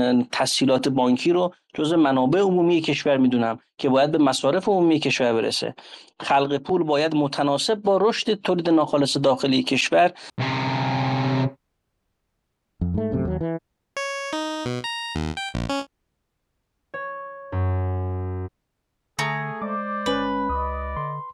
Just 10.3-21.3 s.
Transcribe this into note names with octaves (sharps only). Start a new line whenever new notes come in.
C3 C#4
F2
G#2 A3
A#1 F#2 C3 A3
D#2 F#3
E3
C#5
D#4
B2
A#5
D#2
G5
A#1
C#4
C#5
F#2
D3 A3 G#4 A#5
G#3 C5 D5 D6
G1 C#4 B4
C#2 D5 D#5 D#6
D3 C6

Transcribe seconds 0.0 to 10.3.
تسهیلات بانکی رو جز منابع عمومی کشور می‌دونم که باید به مصارف عمومی کشور برسه. خلق پول باید متناسب با رشد تولید ناخالص داخلی کشور